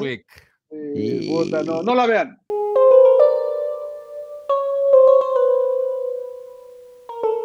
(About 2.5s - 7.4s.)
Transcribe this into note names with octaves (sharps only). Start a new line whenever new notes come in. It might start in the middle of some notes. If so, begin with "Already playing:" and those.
Already playing: G#4
C5
B4
A#4
D5
C#5
C5
C#5
C5
B4
A#4
A4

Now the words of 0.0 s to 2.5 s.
Wick. Sí, Y- puta, no, no la vean.